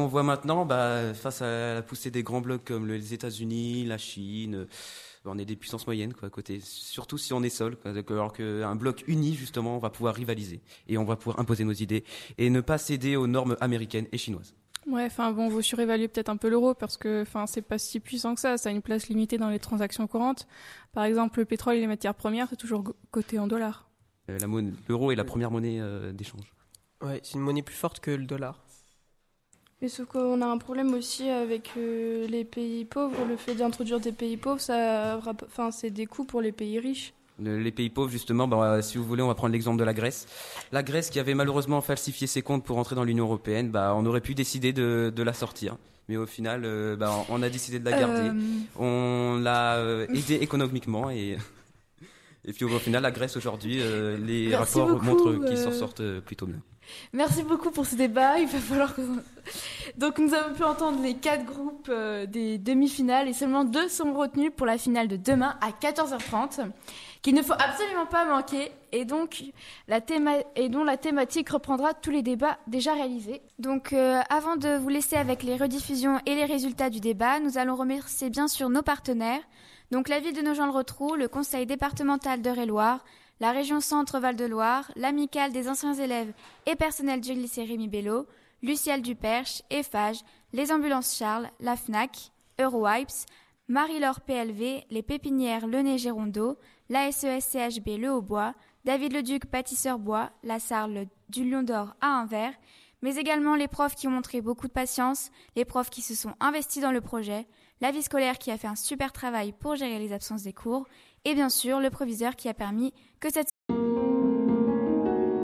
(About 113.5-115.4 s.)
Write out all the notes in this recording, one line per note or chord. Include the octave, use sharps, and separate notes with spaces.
A#3
C4
A3
A#3
C#4
D#4
F#4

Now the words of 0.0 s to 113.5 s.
on voit maintenant, bah, face à la poussée des grands blocs comme les États-Unis, la Chine, on est des puissances moyennes quoi, à côté. Surtout si on est seul, quoi. Alors qu'un bloc uni, justement, on va pouvoir rivaliser. Et on va pouvoir imposer nos idées et ne pas céder aux normes américaines et chinoises. Ouais, enfin bon, vous surévaluez peut-être un peu l'euro parce que, enfin, c'est pas si puissant que ça. Ça a une place limitée dans les transactions courantes. Par exemple, le pétrole et les matières premières, c'est toujours coté en dollars. Euh, la monnaie- L'euro est la première monnaie euh, d'échange. Ouais, c'est une monnaie plus forte que le dollar. Mais sauf qu'on a un problème aussi avec euh, les pays pauvres. Le fait d'introduire des pays pauvres, ça, enfin, c'est des coûts pour les pays riches. Le- Les pays pauvres, justement, bah, si vous voulez, on va prendre l'exemple de la Grèce. La Grèce qui avait malheureusement falsifié ses comptes pour entrer dans l'Union européenne, bah, on aurait pu décider de, de la sortir. Mais au final, euh, bah, on a décidé de la garder. Euh, On l'a euh, aidé économiquement et, et puis au final, la Grèce aujourd'hui, euh, les Merci rapports beaucoup, montrent qu'ils s'en euh, sortent euh, plutôt bien. Merci beaucoup pour ce débat. Il va falloir. Donc nous avons pu entendre les quatre groupes euh, des demi-finales et seulement deux sont retenus pour la finale de demain à 14h30, qu'il ne faut absolument pas manquer et donc la dont la thématique reprendra tous les débats déjà réalisés. Donc, euh, avant de vous laisser avec les rediffusions et les résultats du débat, nous allons remercier bien sûr nos partenaires. Donc, la ville de Nogent-le-Rotrou, le conseil départemental d'Eure-et-Loire, la région Centre-Val de Loire, l'amicale des anciens élèves et personnels du lycée Rémi Bello, Lucial Duperche, EFAGE, les ambulances Charles, la FNAC, Eurowipes, Marie-Laure PLV, les pépinières Le Nez Gérondeau, la SESCHB Le Hautbois, David Leduc Pâtisseur Bois, la Sarle du Lion d'Or à Anvers, mais également les profs qui ont montré beaucoup de patience, les profs qui se sont investis dans le projet, la vie scolaire qui a fait un super travail pour gérer les absences des cours, et bien sûr le proviseur qui a permis que cette